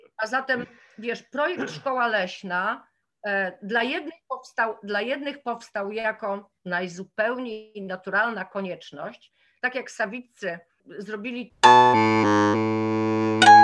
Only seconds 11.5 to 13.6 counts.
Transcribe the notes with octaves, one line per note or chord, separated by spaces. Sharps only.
B2 A5
A2
G#2
A2
F#5
G#5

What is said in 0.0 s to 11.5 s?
A zatem, wiesz, projekt Szkoła Leśna e, dla jednych, powstał, dla jednych powstał jako najzupełniej naturalna konieczność, tak jak Sawiccy zrobili